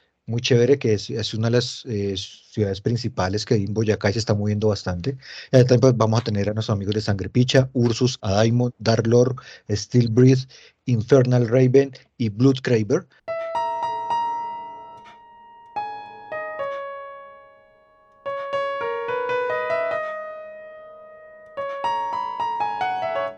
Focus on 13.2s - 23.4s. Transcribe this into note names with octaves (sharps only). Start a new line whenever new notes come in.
E5
A#5
A#5
A#5
G#5
D#5
C#5
C#5
C#5
A#4
B4
B4
D#5
E5
D#5
C#5
A#5
B5
A#5
G#5
F#5
E5
C#5